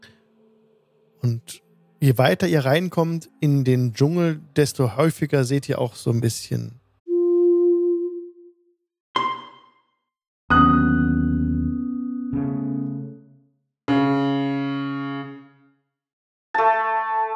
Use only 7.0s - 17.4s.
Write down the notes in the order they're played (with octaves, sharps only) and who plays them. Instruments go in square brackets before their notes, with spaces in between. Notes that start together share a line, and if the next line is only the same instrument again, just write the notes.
[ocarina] F4
[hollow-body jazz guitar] C6
[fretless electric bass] D#2 D3 F#3 [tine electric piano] B3 C#4 [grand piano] D#6 F#6
[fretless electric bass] C#3 A3
[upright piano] C#3
[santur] A3 A5